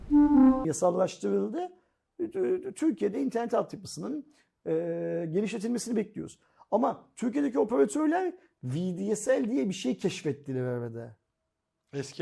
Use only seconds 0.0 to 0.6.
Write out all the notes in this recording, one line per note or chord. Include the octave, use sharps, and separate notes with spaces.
D4
C4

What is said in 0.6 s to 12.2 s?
yasallaştırıldı. Türkiye'de internet altyapısının e, genişletilmesini bekliyoruz. Ama Türkiye'deki operatörler VDSL diye bir şey keşfettiler arada. Eski